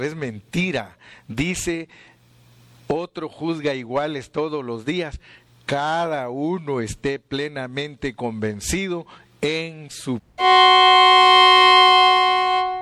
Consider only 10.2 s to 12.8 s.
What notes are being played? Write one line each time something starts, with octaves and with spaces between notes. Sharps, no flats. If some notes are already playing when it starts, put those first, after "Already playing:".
F#4 C6